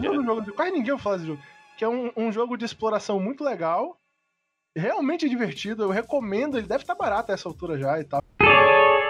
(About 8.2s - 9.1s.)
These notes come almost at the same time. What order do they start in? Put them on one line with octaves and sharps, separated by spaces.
G#4 A4 D5 C#5